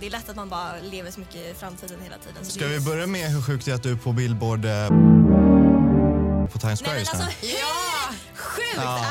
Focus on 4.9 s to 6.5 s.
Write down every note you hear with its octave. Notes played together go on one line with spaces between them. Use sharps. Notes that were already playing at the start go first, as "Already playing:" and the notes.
Already playing: G2 E3 A3
D#2 D#3 G3 A#3 C#4
D#2 D3 G3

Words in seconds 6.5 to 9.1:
på Times Square Nej men just nu? alltså hur sjukt Ja.